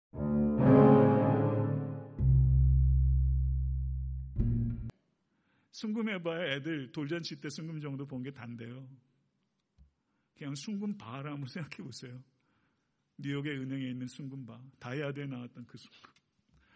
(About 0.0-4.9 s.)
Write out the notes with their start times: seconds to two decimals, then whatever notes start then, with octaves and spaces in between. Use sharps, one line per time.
0.13 D2
0.60 A2 C#3 G3 G#3 C4
1.20 D3
2.19 C2
4.36 A#2 A#3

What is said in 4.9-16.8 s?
순금해봐야 애들 돌잔치 때 순금 정도 본 게 단데요. 그냥 순금바라 한번 생각해 보세요. 뉴욕의 은행에 있는 순금바, 다이아드에 나왔던 그 순금.